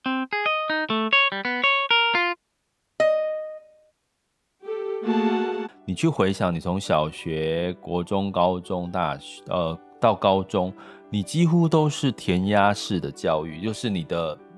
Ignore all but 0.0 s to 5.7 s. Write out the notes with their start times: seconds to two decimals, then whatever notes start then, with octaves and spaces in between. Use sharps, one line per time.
0.06 C4
0.33 G#4
0.46 D#5
0.70 D#4
0.90 A3
1.13 C#5
1.32 G3
1.45 B3
1.64 C#5
1.91 A#4
2.15 F4
3.00 D#5
4.64 G4 A4
5.02 A3 A#3 F#4 G#4 F#5 A5